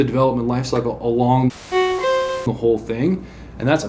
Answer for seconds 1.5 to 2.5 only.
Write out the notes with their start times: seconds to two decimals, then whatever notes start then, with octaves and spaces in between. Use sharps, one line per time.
1.72 F#4
2.00 C5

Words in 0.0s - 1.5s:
development lifecycle along